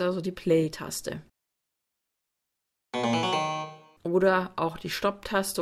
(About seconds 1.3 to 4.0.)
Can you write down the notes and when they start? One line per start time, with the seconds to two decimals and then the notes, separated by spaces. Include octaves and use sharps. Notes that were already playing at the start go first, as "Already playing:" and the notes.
2.94 B2
3.04 A#2
3.13 E3
3.23 F#3
3.33 D#3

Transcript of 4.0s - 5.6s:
Oder auch die Stopp-Taste